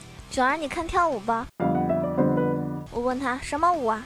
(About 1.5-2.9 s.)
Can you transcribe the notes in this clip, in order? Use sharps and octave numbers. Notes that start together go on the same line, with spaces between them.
F2 D3 G3 B3 F5
F#5
E5
D5
F2 D3 G3 B3 C5
B4